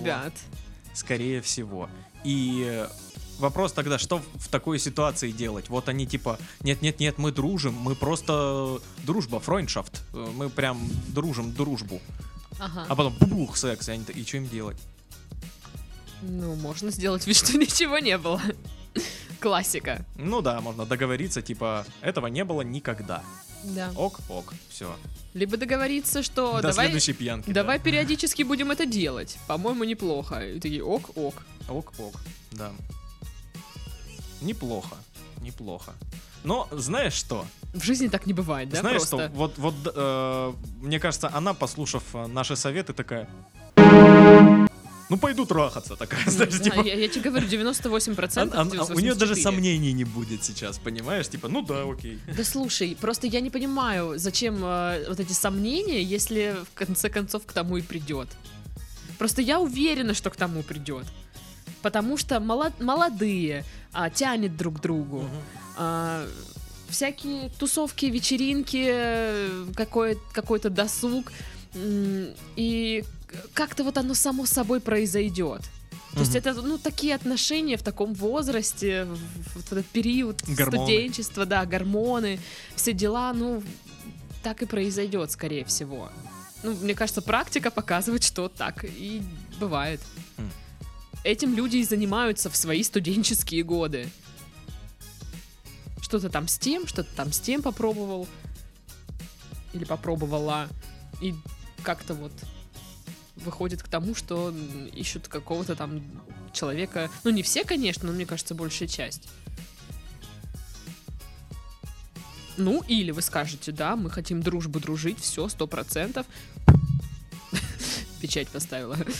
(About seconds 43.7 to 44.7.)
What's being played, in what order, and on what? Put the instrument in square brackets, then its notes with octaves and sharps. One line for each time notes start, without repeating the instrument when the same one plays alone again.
[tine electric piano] E3 G3 D#4 [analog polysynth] G#3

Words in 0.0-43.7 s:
ребят, скорее всего. И э, вопрос тогда, что в- такой ситуации делать? Вот они типа, нет-нет-нет, мы дружим, мы просто дружба, фройндшафт, мы прям дружим дружбу. ага. А потом бубух, секс, и, они и что им делать? Ну, можно сделать вид, что ничего не было. Классика. Ну да, можно договориться, типа, этого не было никогда. Да. Ок, ок, все. Либо договориться, что До давай, следующей пьянки. да. давай периодически будем это делать. По-моему, неплохо. И такие, ок, ок. Ок, ок, да. Неплохо, неплохо. Но знаешь что? В жизни так не бывает, да? знаешь просто. что? Вот, вот, э, мне кажется, она, послушав э, наши советы, такая,